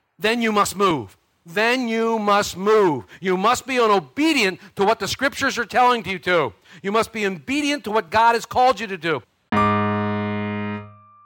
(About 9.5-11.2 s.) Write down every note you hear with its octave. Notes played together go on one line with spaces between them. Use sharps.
G#2 D6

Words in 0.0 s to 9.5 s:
Then you must move then you must move. You must be obedient to what the scriptures are telling you to. You must be obedient to what God has called you to do.